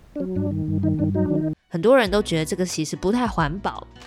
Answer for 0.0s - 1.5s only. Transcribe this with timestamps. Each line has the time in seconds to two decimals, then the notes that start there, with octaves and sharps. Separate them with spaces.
0.16 D4
0.20 F#3 C#4
0.36 G2 D4
0.51 D#3
0.68 G2
0.83 D#3 D#4
0.99 G2 D4
1.15 F#3 D#4
1.25 D#3 D4
1.35 D#4